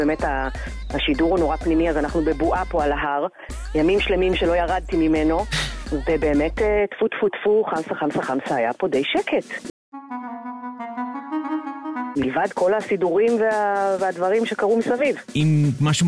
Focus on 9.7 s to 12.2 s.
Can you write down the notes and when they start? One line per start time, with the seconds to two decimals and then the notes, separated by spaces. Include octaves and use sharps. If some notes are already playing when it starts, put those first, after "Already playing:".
9.93 C#4
10.10 B3
10.22 B3
10.28 A#3
10.45 B3
10.62 B3
10.79 A#3
10.97 B3
11.14 C#4
11.31 D#4
11.44 C#4
11.49 D#4
11.66 C#4
11.84 D#4
11.95 B3